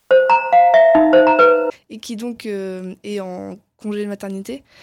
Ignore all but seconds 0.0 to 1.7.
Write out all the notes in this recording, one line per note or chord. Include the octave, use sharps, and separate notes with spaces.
C5
A#5
F5
E5
D#4
C5
A#5
B4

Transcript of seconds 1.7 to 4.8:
et qui donc est en congé de maternité